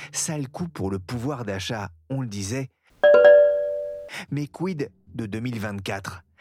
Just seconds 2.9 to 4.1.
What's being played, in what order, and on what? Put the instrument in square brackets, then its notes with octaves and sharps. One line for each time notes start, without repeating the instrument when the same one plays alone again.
[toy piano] D5
B4
D5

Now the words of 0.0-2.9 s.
Sale coup pour le pouvoir d'achat, on le disait.